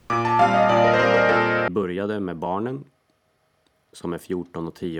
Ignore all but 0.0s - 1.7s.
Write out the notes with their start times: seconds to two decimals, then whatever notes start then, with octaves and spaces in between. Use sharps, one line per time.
0.10 A#2 D6
0.25 A5
0.39 G3 C4 F5
0.54 D#5
0.69 A#2 D5
0.84 A#4
0.94 C5
0.99 G3 C4 A#4
1.14 A#4
1.29 A#2 A4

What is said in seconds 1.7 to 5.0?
började med barnen som är 14 och 10